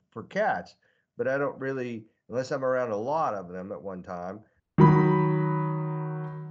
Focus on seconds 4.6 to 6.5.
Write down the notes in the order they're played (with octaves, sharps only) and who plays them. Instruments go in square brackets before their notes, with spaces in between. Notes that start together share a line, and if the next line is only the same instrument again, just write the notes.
[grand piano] D#3 F#3 B5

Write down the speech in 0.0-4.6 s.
for cats. But I don't really, unless I'm around a lot of them at one time.